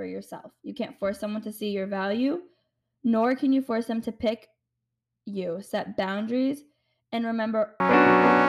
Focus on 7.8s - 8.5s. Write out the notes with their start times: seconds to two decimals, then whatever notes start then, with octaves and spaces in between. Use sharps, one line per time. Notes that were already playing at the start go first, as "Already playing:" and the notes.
Already playing: F#3 C#4
7.89 B3 D4 F#4
8.06 F#3
8.23 B3 D4 F#4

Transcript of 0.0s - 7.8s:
yourself. You can't force someone to see your value nor can you force them to pick you. Set boundaries and remember